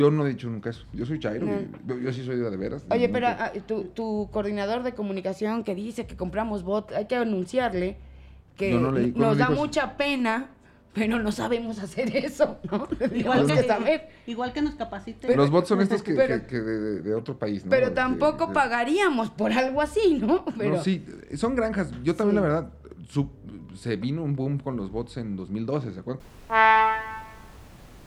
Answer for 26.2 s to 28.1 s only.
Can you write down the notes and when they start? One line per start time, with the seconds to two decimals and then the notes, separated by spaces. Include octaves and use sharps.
26.52 A3